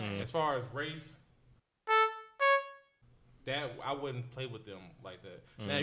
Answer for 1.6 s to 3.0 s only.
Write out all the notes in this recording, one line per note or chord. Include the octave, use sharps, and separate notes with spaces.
A4
C#5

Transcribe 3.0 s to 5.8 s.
that I wouldn't play with them like that. Now, mm.